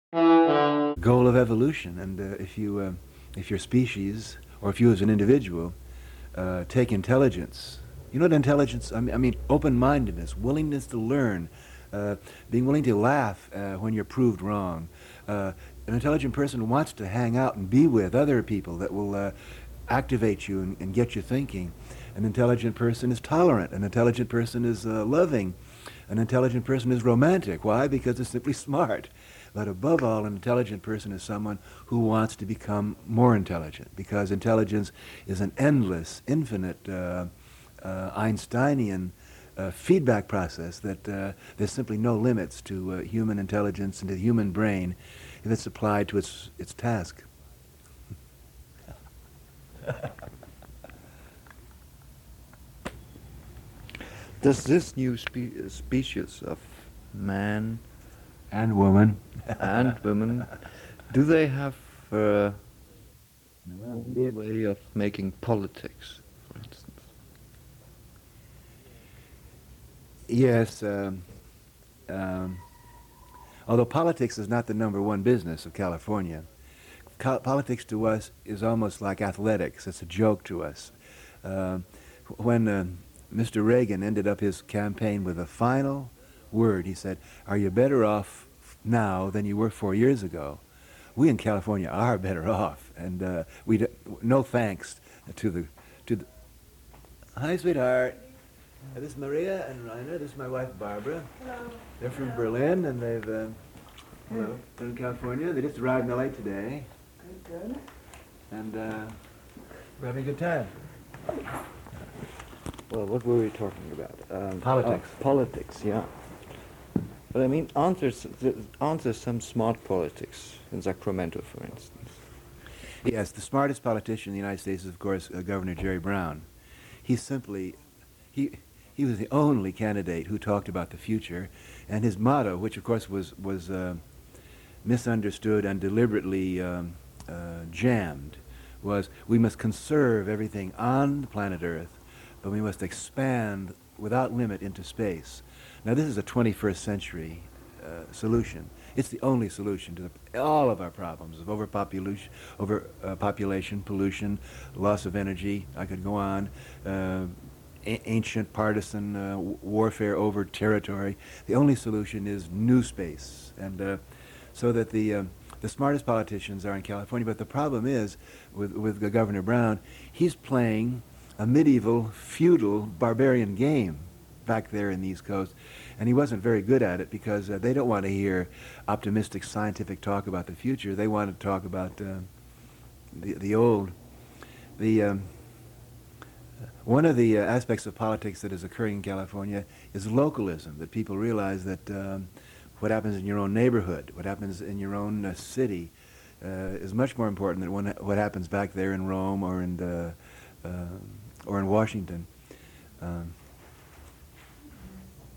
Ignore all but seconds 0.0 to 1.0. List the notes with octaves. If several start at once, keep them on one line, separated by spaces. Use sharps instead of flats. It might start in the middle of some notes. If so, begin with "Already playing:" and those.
E3
D3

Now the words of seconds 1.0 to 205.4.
goal of evolution. And if, you, if your species, or if you as an individual, take intelligence, you know what intelligence, I mean, I mean open-mindedness, willingness to learn, being willing to laugh when you're proved wrong, uh, an intelligent person wants to hang out and be with other people that will uh, activate you and, and, get you thinking. An intelligent person is tolerant. An intelligent person is uh, loving. An intelligent person is romantic. Why? Because it's simply smart. But above all, an intelligent person is someone who wants to become more intelligent because intelligence is an endless, infinite, uh, uh, Einsteinian uh, feedback process that uh, there's simply no limits to uh, human intelligence and to the human brain if it's applied to its, its task. Does this new spe- species of man and woman. and women do they have uh, a way of making politics, for instance? Yes. Um, um, although politics is not the number one business of California, co- politics to us is almost like athletics. It's a joke to us. Uh, when uh, Mr. Reagan ended up his campaign with a final word, he said, Are you better off now than you were four years ago? We in California are better off, and uh, we d- no thanks to the to the. Hi, sweetheart. Uh, this is Maria and Rainer. This is my wife Barbara. Hello. They're from Berlin and they've uh, hello, they're in California. They just arrived in LA today Good, good. and uh, we're having a good time. Well, what were we talking about? Um, Politics. oh, politics, yeah. But I mean, aren't there, aren't there some smart politics in Sacramento, for instance? Yes, the smartest politician in the United States is, of course, uh, Governor Jerry Brown. He simply, he, he was the only candidate who talked about the future, and his motto, which of course was was uh, misunderstood and deliberately um, uh, jammed, was we must conserve everything on the planet Earth, but we must expand without limit into space. Now, this is a 21st century uh, solution. It's the only solution to the, all of our problems of overpopulation, overpopulation, pollution, loss of energy. I could go on. Uh, a- ancient partisan uh, warfare over territory. The only solution is new space, and uh, so that the um, the smartest politicians are in California. But the problem is with with Governor Brown, he's playing a medieval, feudal, barbarian game back there in the East Coast, and he wasn't very good at it because uh, they don't want to hear optimistic scientific talk about the future. They want to talk about uh, the the old. The um, one of the uh, aspects of politics that is occurring in California is localism, that people realize that um, what happens in your own neighborhood, what happens in your own uh, city, uh, is much more important than what happens back there in Rome or in, the, uh, or in Washington. Um,